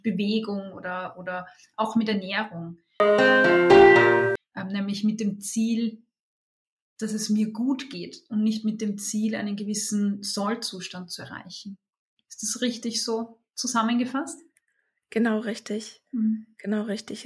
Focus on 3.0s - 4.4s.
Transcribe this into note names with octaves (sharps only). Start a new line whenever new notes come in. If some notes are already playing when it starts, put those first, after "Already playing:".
Already playing: G#3
C4
F3
A#2 G4
A#2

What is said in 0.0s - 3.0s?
Bewegung oder, oder auch mit Ernährung,